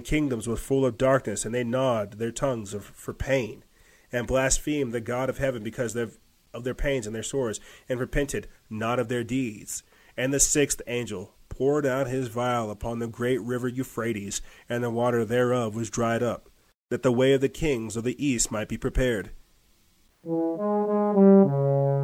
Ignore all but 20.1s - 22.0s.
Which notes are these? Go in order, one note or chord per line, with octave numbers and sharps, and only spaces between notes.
E3
G#3
G#3
G3
C#3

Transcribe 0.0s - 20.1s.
kingdoms were full of darkness, and they gnawed their tongues of, for pain, and blasphemed the God of heaven because of, of their pains and their sores, and repented not of their deeds. And the sixth angel poured out his vial upon the great river Euphrates, and the water thereof was dried up, that the way of the kings of the east might be prepared.